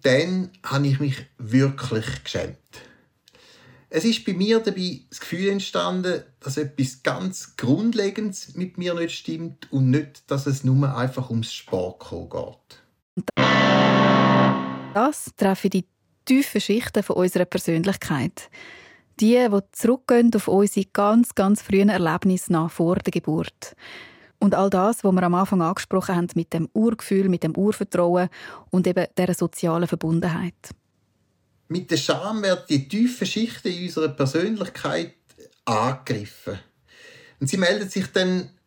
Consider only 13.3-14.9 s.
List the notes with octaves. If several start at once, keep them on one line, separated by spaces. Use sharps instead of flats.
C2 A3